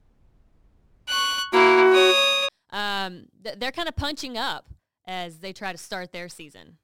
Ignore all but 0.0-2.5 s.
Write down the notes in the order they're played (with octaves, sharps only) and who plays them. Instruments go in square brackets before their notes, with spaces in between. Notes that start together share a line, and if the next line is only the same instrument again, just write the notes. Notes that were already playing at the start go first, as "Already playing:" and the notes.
[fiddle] C#6 F#6
[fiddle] A#3 E4 [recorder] F#4
[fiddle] C#5 D#6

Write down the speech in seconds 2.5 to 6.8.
Um, th- they're kind of punching up, as they try to start their season.